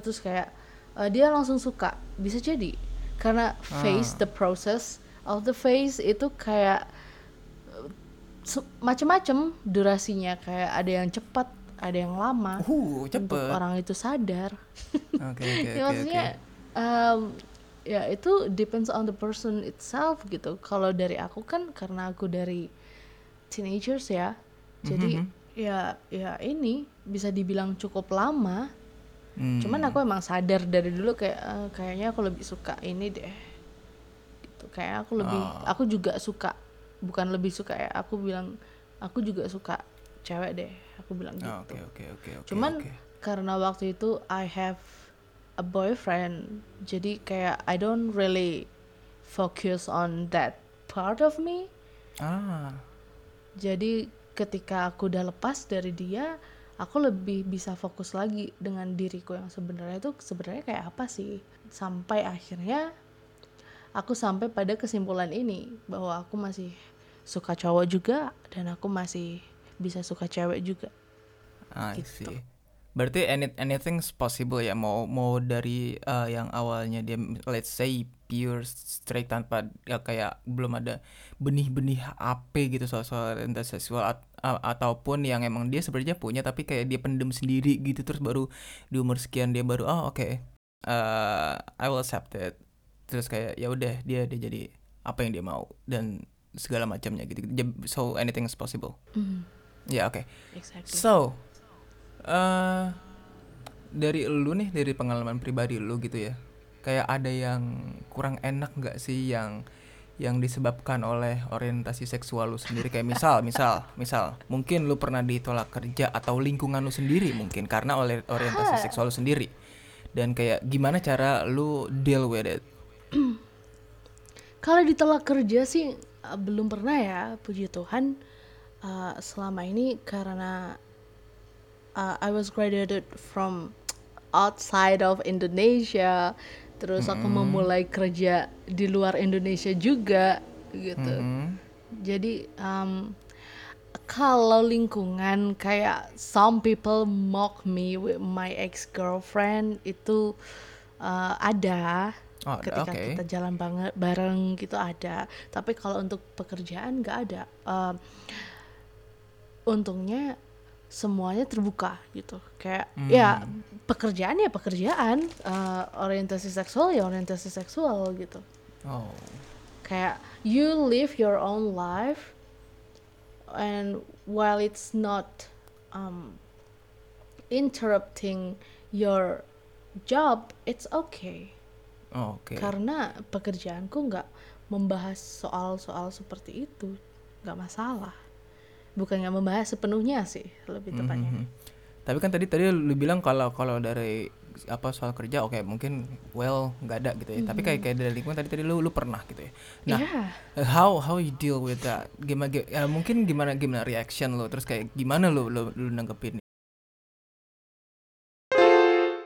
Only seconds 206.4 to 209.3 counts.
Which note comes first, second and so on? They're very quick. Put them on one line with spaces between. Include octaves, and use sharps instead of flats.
C5 G#4 F4 A4 F#4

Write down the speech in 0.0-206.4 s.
terus kayak eh, dia langsung suka. Bisa jadi. Karena face the process of the face itu kayak su- macem-macem durasinya. Kayak ada yang cepat ada yang lama. Uh untuk cepet. orang itu sadar. Oke oke ya oke maksudnya em, ya itu depends on the person itself gitu. Kalau dari aku kan karena aku dari teenagers ya. Jadi Mhm. ya ya ini bisa dibilang cukup lama Hmm. cuman aku emang sadar dari dulu kayak eh, kayaknya aku lebih suka ini deh gitu kayak aku lebih Oh. aku juga suka bukan lebih suka ya aku bilang aku juga suka cewek deh aku bilang gitu Oh, Oke oke oke oke. Cuman oke. karena waktu itu I have a boyfriend, jadi kayak I don't really focus on that part of me. ah Jadi ketika aku udah lepas dari dia, aku lebih bisa fokus lagi dengan diriku yang sebenarnya itu sebenarnya kayak apa sih? Sampai akhirnya aku sampai pada kesimpulan ini bahwa aku masih suka cowok juga dan aku masih bisa suka cewek juga. I gitu. see. Berarti any, anything's possible ya mau mau dari uh, yang awalnya dia let's say pure straight tanpa ya kayak belum ada benih-benih apa gitu soal soal orientasi seksual at- a- ataupun yang emang dia sebenarnya punya tapi kayak dia pendem sendiri gitu terus baru di umur sekian dia baru oh oke uh, I will accept it. Terus kayak ya udah dia dia jadi apa yang dia mau dan segala macamnya gitu so anything is possible. Ya oke. Exactly. So, eh dari lu nih, dari pengalaman pribadi lu gitu ya, kayak ada yang kurang enak nggak sih yang yang disebabkan oleh orientasi seksual lu sendiri? Kayak misal misal misal mungkin lu pernah ditolak kerja atau lingkungan lu sendiri mungkin karena oleh orientasi seksual lu sendiri. Dan kayak gimana cara lu deal with it? Kalau ditolak kerja sih uh, belum pernah ya, puji Tuhan. Uh, selama ini karena uh, I was graduated from outside of Indonesia, terus aku memulai kerja di luar Indonesia juga gitu. Jadi um, kalau lingkungan kayak some people mock me with my ex girlfriend itu uh, ada. Oh, ketika oke. kita jalan banget bareng gitu ada. Tapi kalau untuk pekerjaan nggak ada. Um, untungnya semuanya terbuka gitu. Kayak ya pekerjaan ya pekerjaan. Uh, orientasi seksual ya orientasi seksual gitu. Oh. Kayak you live your own life and while it's not um, interrupting your job it's okay. Oh, oke. Karena pekerjaanku nggak membahas soal-soal seperti itu. Nggak masalah bukan nggak membahas sepenuhnya sih lebih tepatnya Mhm. Tapi kan tadi tadi lu bilang kalau kalau dari apa soal kerja oke mungkin well nggak ada gitu ya. Tapi kayak kayak dari lingkungan tadi tadi lu lu pernah gitu ya. Nah, Iya. how how you deal with that? Gimana gi- ya, mungkin gimana gimana reaction lu terus kayak gimana lu lu, lu nanggepin